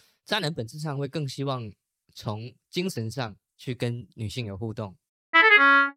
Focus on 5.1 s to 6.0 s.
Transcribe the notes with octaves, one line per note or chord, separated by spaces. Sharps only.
E4
A4
G#4
C#4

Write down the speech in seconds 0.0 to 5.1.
渣男本质上会更希望从精神上去跟女性有互动。